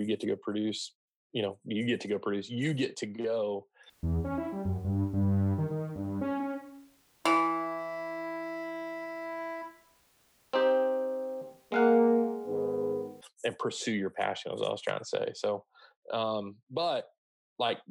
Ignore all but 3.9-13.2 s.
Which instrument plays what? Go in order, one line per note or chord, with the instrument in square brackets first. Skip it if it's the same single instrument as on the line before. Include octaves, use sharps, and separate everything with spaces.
[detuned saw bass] E2
C#4
E4
G3
F#2
G2
G2
D#3
D#3
G2
C#4
C#4
[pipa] E3 [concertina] E4
[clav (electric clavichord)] C4 D#4 G4
[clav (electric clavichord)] G#3 F5 F#5 [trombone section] A#3
[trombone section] G#2 D#3 B3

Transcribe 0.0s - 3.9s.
you get to go produce. You know, you get to go produce. You get to go